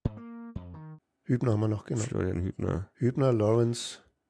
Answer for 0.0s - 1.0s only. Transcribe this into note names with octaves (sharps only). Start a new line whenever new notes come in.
G#2
A#3
F2
D#3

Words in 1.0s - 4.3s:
Hübner haben wir noch, genau. Florian Hübner, Hübner, Lawrence,